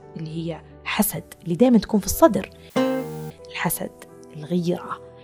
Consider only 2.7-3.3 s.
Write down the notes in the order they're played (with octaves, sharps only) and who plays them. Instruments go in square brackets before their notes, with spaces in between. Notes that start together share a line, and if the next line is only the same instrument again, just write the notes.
[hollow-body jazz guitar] D#2 D#3 A#3 C4 C5